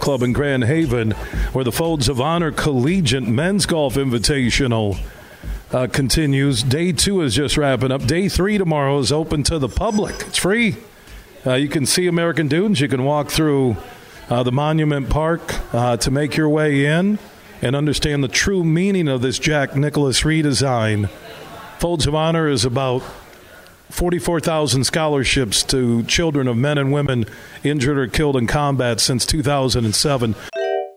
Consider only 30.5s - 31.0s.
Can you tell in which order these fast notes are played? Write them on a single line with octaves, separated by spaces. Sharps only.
E5 G4 A#4 F#5 D5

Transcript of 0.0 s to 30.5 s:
Club in Grand Haven, where the Folds of Honor Collegiate Men's Golf Invitational uh, continues. Day two is just wrapping up. Day three tomorrow is open to the public. It's free. Uh, you can see American Dunes. You can walk through uh, the Monument Park uh, to make your way in and understand the true meaning of this Jack Nicklaus redesign. Folds of Honor is about 44,000 scholarships to children of men and women injured or killed in combat since 2007.